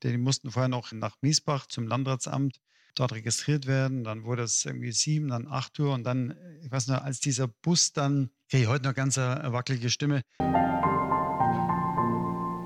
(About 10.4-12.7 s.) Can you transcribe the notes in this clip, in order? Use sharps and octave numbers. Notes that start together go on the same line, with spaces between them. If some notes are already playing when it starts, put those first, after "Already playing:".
Already playing: F2 D#3 G3 D#5 G5
F5 A5
F2 D#3 G3 A5 C6
A5 C6
A#2 F3 G5 A#5
A5 C6
A#2 F3 A5 C6